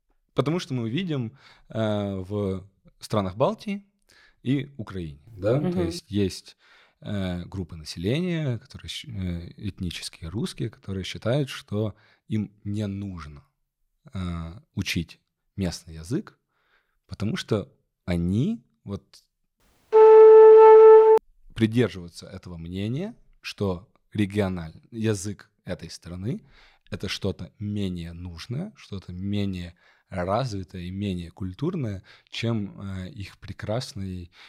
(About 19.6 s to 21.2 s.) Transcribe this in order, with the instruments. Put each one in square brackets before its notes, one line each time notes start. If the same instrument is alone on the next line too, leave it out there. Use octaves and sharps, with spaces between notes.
[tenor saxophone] A4